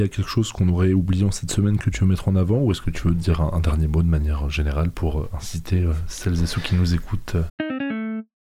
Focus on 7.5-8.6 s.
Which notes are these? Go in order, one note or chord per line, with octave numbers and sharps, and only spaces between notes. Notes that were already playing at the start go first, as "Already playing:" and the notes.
D#4
C4
C#4
A3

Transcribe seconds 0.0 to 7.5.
a quelque chose qu'on aurait oublié en cette semaine que tu veux mettre en avant ou est-ce que tu veux dire un, dernier mot de manière générale pour euh, inciter euh, celles et ceux qui nous écoutent